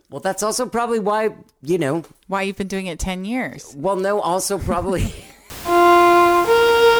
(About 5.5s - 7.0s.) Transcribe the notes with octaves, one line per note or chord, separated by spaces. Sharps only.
F4
A#4